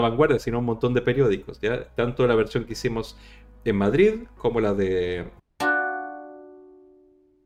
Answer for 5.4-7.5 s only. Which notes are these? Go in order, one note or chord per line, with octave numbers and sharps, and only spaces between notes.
D4 F4 F#4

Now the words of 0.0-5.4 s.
vanguardia, sino un montón de periódicos. ¿ya? Tanto la versión que hicimos en Madrid, como la de